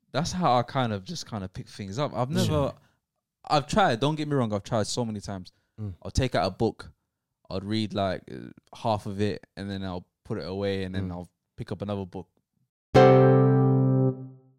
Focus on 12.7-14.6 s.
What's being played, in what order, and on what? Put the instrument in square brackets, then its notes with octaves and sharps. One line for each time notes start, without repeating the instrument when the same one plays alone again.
[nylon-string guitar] C3 G3 G4 A4 C5 F#5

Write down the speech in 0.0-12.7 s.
that's how I kind of just kind of pick things up. I've never. I've tried. Don't get me wrong. I've tried so many times. Mm. I'll take out a book. I'll read like uh, half of it, and then I'll put it away, and then Mm. I'll pick up another book